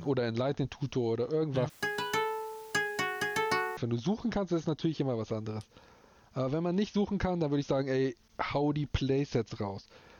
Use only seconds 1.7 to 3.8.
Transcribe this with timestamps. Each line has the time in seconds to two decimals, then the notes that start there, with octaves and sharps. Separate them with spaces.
1.83 G#4
1.98 B4
2.13 A4
2.75 G#4
2.99 F#4
3.21 G#4
3.36 A4
3.51 F#4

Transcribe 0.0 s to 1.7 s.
Oder ein Lightning Tutor oder irgendwas.